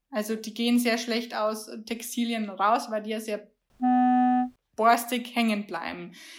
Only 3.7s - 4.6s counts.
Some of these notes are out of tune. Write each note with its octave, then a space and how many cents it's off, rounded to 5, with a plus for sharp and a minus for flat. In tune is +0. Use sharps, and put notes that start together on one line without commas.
B3 +20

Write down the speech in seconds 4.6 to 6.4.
borstig hängen bleiben.